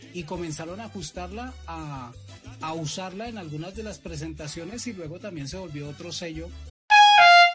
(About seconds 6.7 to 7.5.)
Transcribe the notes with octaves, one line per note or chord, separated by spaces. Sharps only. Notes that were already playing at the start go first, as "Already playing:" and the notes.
G#5
F5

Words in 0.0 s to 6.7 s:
y comenzaron a ajustarla a, a usarla en algunas de las presentaciones y luego también se volvió otro sello